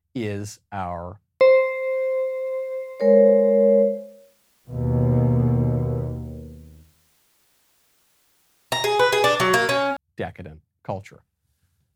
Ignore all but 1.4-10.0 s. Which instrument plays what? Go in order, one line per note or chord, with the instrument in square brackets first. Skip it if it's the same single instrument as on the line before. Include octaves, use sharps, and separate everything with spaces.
[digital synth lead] C5
[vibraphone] G#3 A#4 C#5
[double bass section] D#2 B2
[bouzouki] A#5
G#4
B4
G#4
D4
F#3
A#3
C#4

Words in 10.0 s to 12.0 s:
decadent culture.